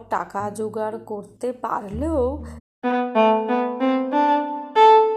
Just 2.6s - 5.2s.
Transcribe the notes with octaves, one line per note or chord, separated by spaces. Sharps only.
B3
A3
B3
C4
D4
A4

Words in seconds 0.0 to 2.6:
টাকা জোগাড় করতে পারলেও